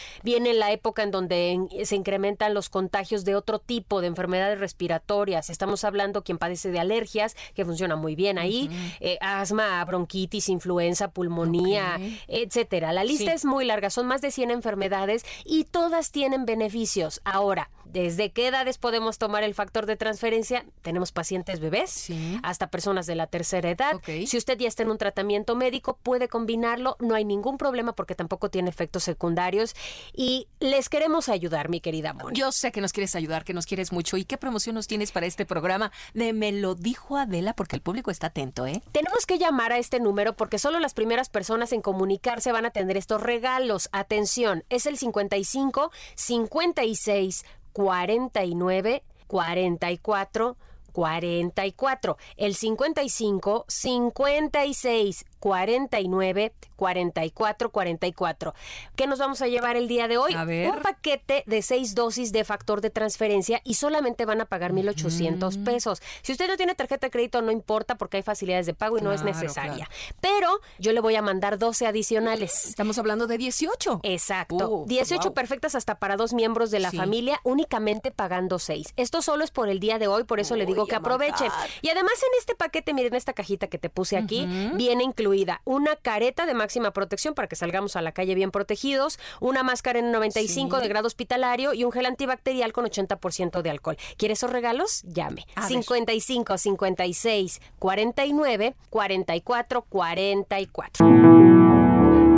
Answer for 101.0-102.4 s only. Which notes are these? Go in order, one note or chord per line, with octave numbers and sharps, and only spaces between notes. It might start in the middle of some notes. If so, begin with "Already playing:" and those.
Already playing: A2 E3 A3
B2
E3
F#3
E2
D2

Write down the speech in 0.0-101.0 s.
Viene la época en donde se incrementan los contagios de otro tipo de enfermedades respiratorias. Estamos hablando quien padece de alergias, que funciona muy bien ahí, eh, asma, bronquitis, influenza, pulmonía, etcétera. La lista Sí. es muy larga. larga. Son más de 100 enfermedades y todas tienen beneficios. Ahora, ¿desde qué edades podemos tomar el factor de transferencia? Tenemos pacientes bebés hasta personas de la tercera edad. Si usted ya está en un tratamiento médico, puede combinarlo. No hay ningún problema porque tampoco tiene efectos secundarios. Y les queremos ayudar, mi querida Moni. Yo sé que nos quieres ayudar, que nos quieres mucho. ¿Y qué promoción nos tienes para este programa de Me lo dijo Adela? Porque el público está atento, ¿eh? Tenemos que llamar a este número porque solo las primeras personas en comunicarse van a tener estos regalos. Atención, es el 55 56 49 44 44. El 55 56 49 44 44. ¿Qué nos vamos a llevar el día de hoy? Un paquete de seis dosis de factor de transferencia y solamente van a pagar 1,800 pesos. Si usted no tiene tarjeta de crédito, no importa porque hay facilidades de pago y no es necesaria. Pero yo le voy a mandar 12 adicionales. Estamos hablando de 18. Exacto. 18 wow. perfectas hasta para dos miembros de la Sí. familia, únicamente pagando 6. Esto solo es por el día de hoy, por eso le digo que aprovechen. Y además en este paquete, miren esta cajita que te puse aquí, viene incluida una careta de máxima protección para que salgamos a la calle bien protegidos, una máscara en 95 Sí. de grado hospitalario y un gel antibacterial con 80% de alcohol. ¿Quiere esos regalos? Llame. A ver. 55 56 49 44 44.